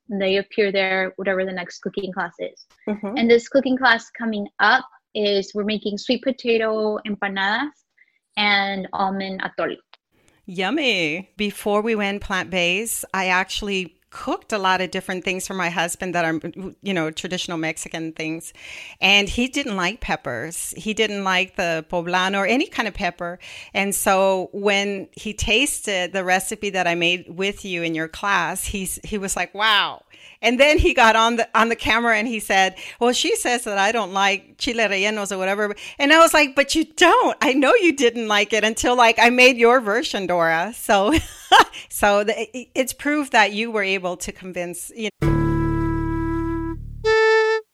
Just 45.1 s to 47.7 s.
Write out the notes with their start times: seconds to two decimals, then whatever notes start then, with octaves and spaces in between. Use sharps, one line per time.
45.22 D1 D2 D3 E4
47.04 A4